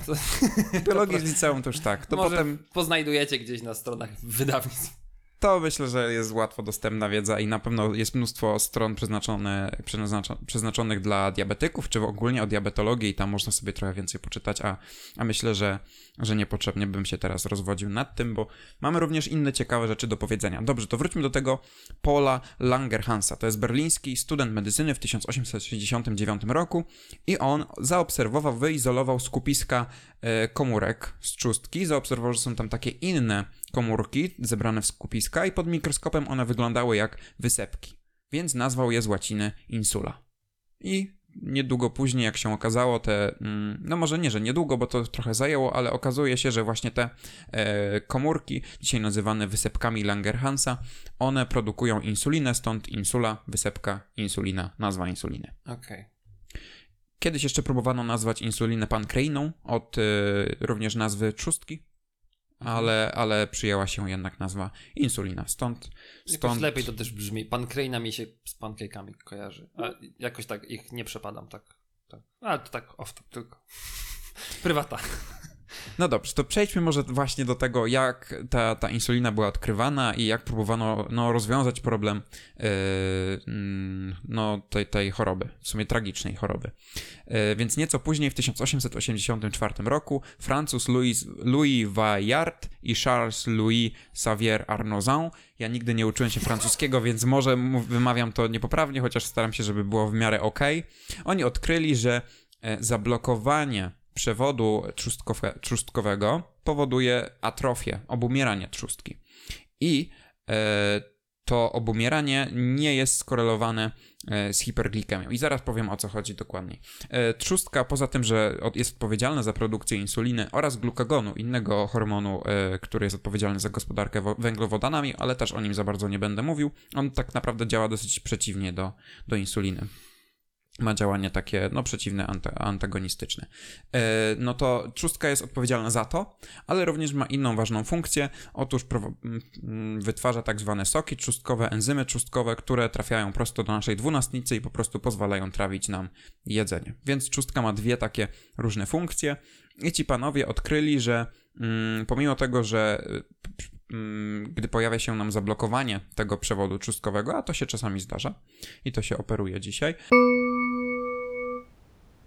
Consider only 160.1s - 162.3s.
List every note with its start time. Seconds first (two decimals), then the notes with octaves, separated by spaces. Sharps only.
160.12 B3 B4 D6 C#7